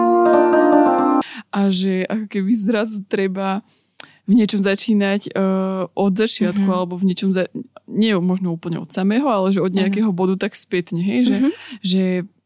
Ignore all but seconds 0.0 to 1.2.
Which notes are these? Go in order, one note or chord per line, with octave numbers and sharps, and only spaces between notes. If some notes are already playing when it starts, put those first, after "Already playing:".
Already playing: A#3 F4
D#4
D4
D#4
D4
C4
C4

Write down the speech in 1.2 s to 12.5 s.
a že ako keby zrazu treba v niečom začínať uh, od začiatku, mm-hmm. alebo v niečom, za, nie možno úplne od samého, ale že od mhm. nejakého bodu tak spätne, hej, že, mm-hmm. že